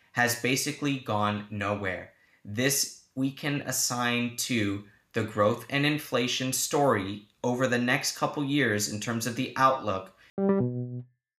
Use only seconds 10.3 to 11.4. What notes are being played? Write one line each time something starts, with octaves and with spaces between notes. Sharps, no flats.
G3
G3
B2